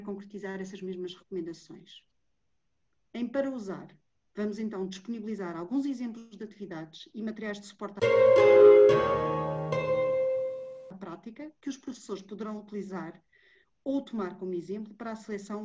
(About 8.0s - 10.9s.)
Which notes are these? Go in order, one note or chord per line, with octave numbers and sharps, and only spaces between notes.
A#4 C5 C#5
F4 G#4 C5
D#2 D#3 C#5
C5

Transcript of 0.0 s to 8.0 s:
concretizar essas mesmas recomendações. Em Para Usar, Vamos então disponibilizar alguns exemplos de atividades e materiais de suporte